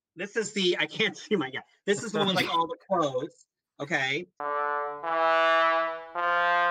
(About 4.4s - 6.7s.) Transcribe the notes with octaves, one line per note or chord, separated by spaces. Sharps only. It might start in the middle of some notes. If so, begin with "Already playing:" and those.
Already playing: D3
E3
F3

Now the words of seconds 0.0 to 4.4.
This is the I can't see my yeah. This is the one with like all the quotes. Okay.